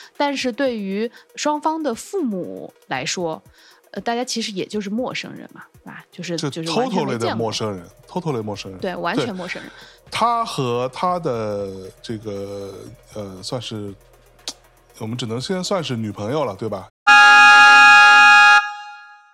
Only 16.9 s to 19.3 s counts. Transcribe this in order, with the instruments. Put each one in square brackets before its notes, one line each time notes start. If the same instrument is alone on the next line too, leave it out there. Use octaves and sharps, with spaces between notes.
[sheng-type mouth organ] G#5 D#6 F6